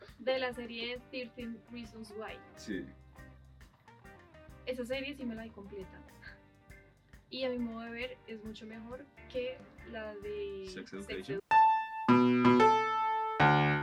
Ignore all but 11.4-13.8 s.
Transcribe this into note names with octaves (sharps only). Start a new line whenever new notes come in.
A5
B2
B2
A4
D2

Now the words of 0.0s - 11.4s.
de la serie 13 Reasons Why. Sí. Esa serie sí me la vi completa. Y a mi modo de ver es mucho mejor que la de Sex Education.